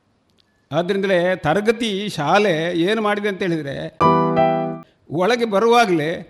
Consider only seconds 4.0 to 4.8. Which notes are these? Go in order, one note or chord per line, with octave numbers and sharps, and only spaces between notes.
E3 G3 B3 B5 D6
E5 G5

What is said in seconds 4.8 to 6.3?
ಒಳಗೆ ಬರುವಾಗಲೇ